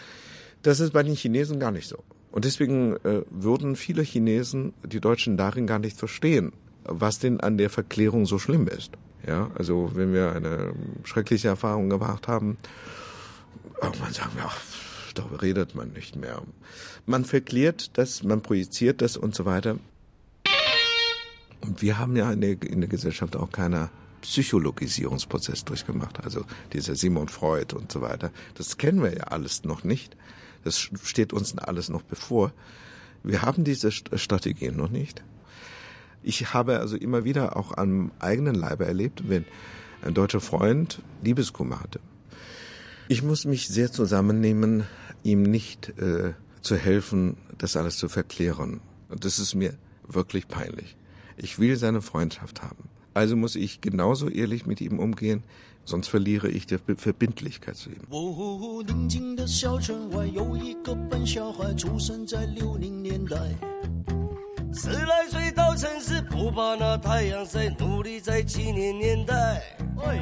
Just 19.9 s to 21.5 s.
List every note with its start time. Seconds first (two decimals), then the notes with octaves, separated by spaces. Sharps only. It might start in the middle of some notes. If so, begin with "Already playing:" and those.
20.46 G4
20.53 C#5
20.60 D#5
20.66 C4
20.73 A#4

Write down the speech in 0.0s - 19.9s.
Das ist bei den Chinesen gar nicht so. Und deswegen äh, würden viele Chinesen die Deutschen darin gar nicht verstehen, was denn an der Verklärung so schlimm ist. Ja, also wenn wir eine schreckliche Erfahrung gemacht haben, irgendwann sagen wir, ach, darüber redet man nicht mehr. Man verklärt das, man projiziert das und so weiter.